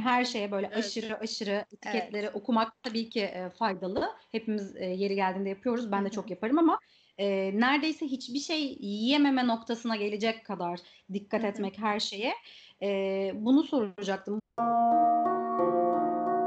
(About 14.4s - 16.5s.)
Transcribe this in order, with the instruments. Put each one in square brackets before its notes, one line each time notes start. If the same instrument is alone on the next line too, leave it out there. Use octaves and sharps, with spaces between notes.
[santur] A#3
D#4
F#4
F3
D#4
F#4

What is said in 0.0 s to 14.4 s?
her şeye böyle Evet. aşırı aşırı etiketleri okumak tabii ki e, faydalı. Hepimiz e, yeri geldiğinde yapıyoruz. Ben de çok yaparım ama e, neredeyse hiçbir şey yiyememe noktasına gelecek kadar dikkat Hı hı. etmek her şeye. E, bunu soracaktım.